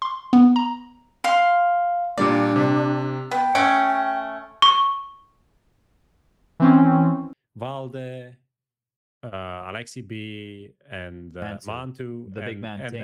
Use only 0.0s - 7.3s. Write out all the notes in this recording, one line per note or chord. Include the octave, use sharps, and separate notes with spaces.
C6
B3
A#5
F5 C6
A#2 G3 A#3 D4 D5
C3
B3 G5
A3 C#4 F#5 G#6 C#7 D7
C#6
E3 C4 C#4